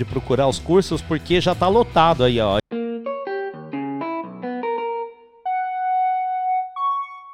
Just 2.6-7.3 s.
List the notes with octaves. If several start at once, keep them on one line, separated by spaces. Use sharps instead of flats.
A#3
C#5
G4
D#2
C#3
E4
B1
B3
A#4
A#4
F#5
C#6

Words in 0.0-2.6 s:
procurar os cursos, porque já tá lotado aí, ó.